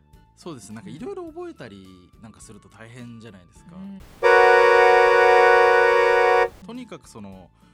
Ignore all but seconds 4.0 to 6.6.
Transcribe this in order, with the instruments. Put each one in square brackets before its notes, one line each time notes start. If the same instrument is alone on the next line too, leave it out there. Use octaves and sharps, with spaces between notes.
[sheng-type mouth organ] F#4 A#4 B4 C#5 F#5 D6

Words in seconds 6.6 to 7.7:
とにかくその